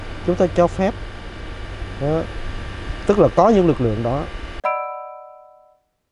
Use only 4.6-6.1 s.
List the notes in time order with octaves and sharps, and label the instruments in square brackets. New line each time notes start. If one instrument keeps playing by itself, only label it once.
[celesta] D5 D#5 F#5 B5 E6 D7